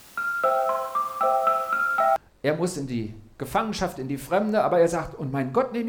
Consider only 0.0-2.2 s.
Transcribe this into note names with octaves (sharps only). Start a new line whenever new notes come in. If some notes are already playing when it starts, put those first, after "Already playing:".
F6
C5 E5 G5 E6
C6
D6
C5 E5 G5 E6
E6
F6
E5 G5 E6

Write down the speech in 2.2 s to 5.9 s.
er muss in die Gefangenschaft, in die Fremde, aber er sagt, und mein Gott nehme